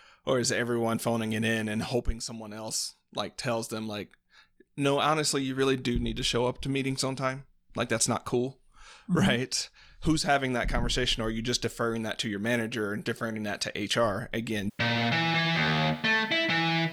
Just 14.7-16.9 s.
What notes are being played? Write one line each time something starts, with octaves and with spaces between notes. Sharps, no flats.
A#2
E3
E3
D#2
A3
E4
E3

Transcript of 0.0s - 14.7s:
Or is everyone phoning it in and hoping someone else like tells them like, no, honestly, you really do need to show up to meetings on time? Like that's not cool. Mm-hmm. Right? Who's having that conversation? Or are you just deferring that to your manager and deferring that to HR? Again,